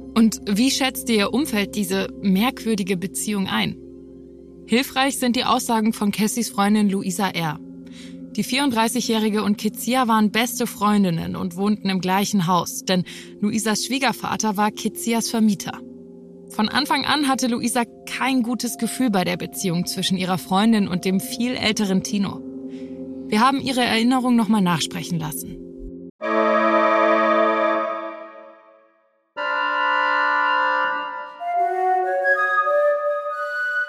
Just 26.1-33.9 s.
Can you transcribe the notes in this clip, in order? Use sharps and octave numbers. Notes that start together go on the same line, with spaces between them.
A3 E4 C#5 D#5 D6
D4 C5 D5 A#5 B5 F6
F5
F#4
C#5
G#6
D#6
D5
D#6
F#6